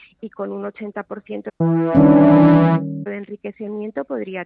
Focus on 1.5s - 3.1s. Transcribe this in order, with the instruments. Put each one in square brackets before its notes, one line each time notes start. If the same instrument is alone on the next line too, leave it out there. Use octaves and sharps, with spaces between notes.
[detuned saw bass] E3
[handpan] D#3 G3 C#4 [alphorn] D4